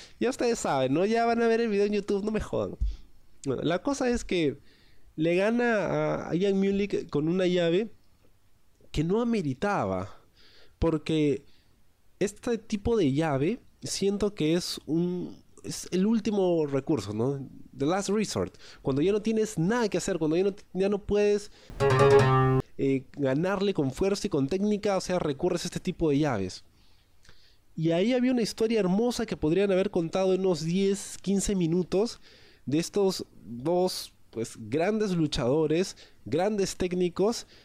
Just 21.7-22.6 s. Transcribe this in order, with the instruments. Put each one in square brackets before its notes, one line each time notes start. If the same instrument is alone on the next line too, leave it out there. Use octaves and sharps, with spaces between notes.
[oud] C#3
C3
C#3
C#3
C3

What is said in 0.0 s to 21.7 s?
Ya ustedes saben, ¿no? Ya van a ver el video en YouTube, no me jodan. La cosa es que le gana a Ian Mulek con una llave que no ameritaba. Porque este tipo de llave siento que es un es el último recurso, ¿no? The last resort. Cuando ya no tienes nada que hacer, cuando ya no, ya no puedes